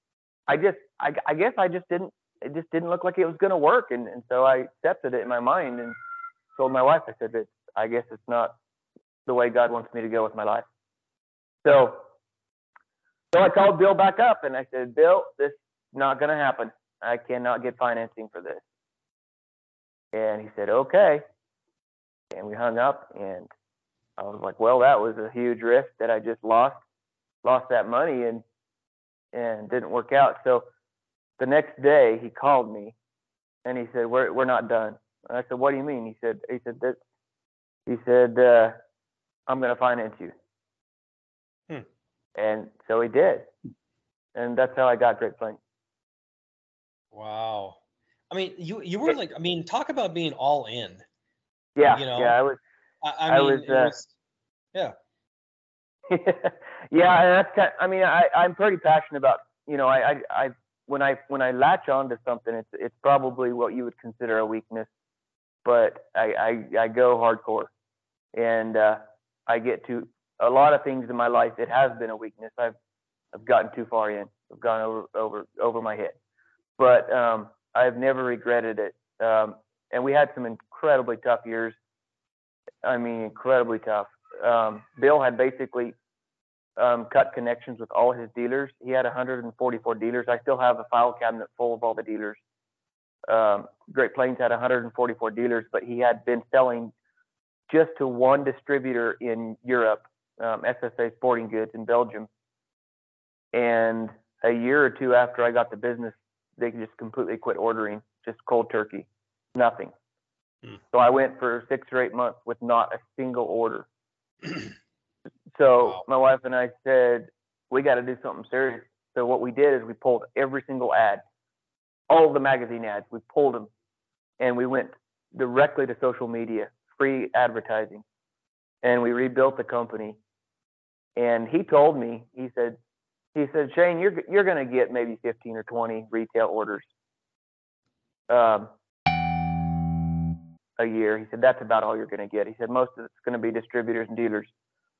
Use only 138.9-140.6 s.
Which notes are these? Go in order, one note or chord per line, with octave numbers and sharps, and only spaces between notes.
E2 F#5 G5